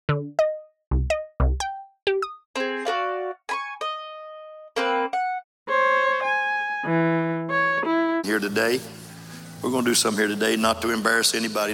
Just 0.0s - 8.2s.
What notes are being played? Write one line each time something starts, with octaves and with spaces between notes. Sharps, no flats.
D3
D#5
C2
D#5
C2
G5
G4
D#6
C4 G#4
F#4 A#4 D5 F5
G#5 B5 C#6
D#5
A#3 C4 B4
F#5
C5 C#5
G#5
E3
C#5
E4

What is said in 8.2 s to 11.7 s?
here today. We're going to do something here today, not to embarrass anybody.